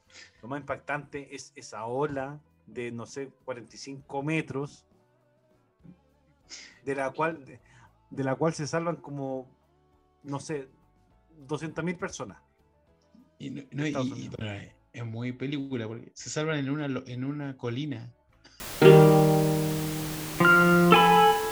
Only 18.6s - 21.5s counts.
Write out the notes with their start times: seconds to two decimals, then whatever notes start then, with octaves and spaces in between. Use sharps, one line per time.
18.82 D#3 G3
20.40 F3 F6
20.92 A4 G#5 B5